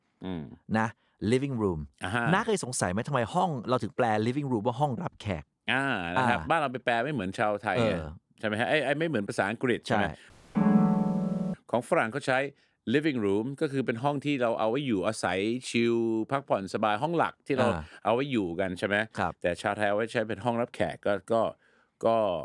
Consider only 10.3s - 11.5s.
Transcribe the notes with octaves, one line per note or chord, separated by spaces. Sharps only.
E3 F#3 G#3 A3 D4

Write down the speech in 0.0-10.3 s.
อืมนะ living room อ่าฮะน้าเคยสงสัยไหมทำไมห้องเราถึงแปล living room ว่าห้องรับแขก อ่านะครับอ่าบ้านเราไปแปลไม่เหมือนชาวไทยเอออะใช่ไหมฮะไอ้ไอ้ไม่เหมือนภาษาอังกฤษใช่ไหมใช่